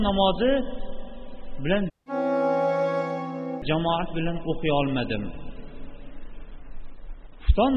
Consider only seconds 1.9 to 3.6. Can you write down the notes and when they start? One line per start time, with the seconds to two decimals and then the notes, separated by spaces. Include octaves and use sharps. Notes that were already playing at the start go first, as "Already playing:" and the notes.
2.09 E3 C4 C#4 C#5